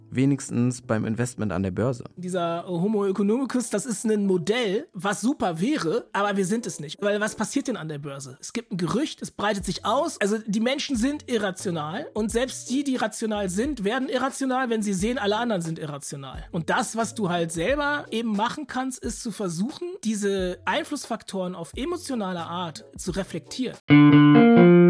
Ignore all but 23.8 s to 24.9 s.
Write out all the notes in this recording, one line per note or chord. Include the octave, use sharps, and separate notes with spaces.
D3
D3
A#3
F3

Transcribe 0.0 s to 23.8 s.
Wenigstens beim Investment an der Börse. Dieser Homo economicus, das ist ein Modell, was super wäre, aber wir sind es nicht. Weil was passiert denn an der Börse? Es gibt ein Gerücht, es breitet sich aus. Also die Menschen sind irrational und selbst die, die rational sind, werden irrational, wenn sie sehen, alle anderen sind irrational. Und das, was du halt selber eben machen kannst, ist zu versuchen, diese Einflussfaktoren auf emotionaler Art zu reflektieren.